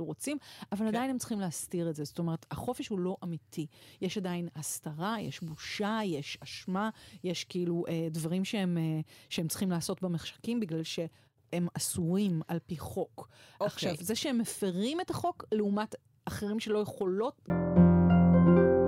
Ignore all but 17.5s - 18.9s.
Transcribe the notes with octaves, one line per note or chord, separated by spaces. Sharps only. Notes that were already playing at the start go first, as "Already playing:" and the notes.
Already playing: F1 D5 F5
F2 F3
F1 F5
C5
F2 F3 F4
G4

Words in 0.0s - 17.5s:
רוצים, אבל כן. עדיין הם צריכים להסתיר את זה. זאת אומרת, החופש הוא לא אמיתי. יש עדיין הסתרה, יש בושה, יש אשמה, יש כאילו אה, דברים שהם, אה, שהם צריכים לעשות במחשכים בגלל ש... הם אסורים על פי חוק. Okay. אוקיי. עכשיו, זה שהם מפרים את החוק לעומת אחרים שלא יכולות,